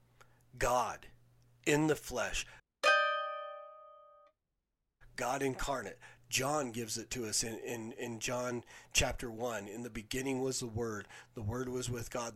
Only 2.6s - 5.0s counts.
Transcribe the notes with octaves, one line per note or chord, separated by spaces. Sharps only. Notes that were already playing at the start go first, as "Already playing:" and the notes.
D5 D#5 G5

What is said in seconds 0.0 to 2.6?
God in the flesh,